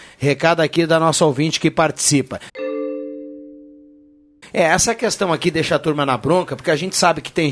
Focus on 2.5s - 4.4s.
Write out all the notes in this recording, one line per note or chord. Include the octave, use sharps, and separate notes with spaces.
D4 A4 C5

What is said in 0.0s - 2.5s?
Recado aqui da nossa ouvinte que participa.